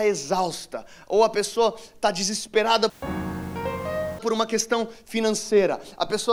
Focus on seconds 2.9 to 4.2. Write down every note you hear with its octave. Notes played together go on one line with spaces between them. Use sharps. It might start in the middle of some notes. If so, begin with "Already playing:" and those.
F1 D#2 D#3 F#3 C#5
A#4
C5
D#5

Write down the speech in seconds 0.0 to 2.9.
exausta, ou a pessoa está desesperada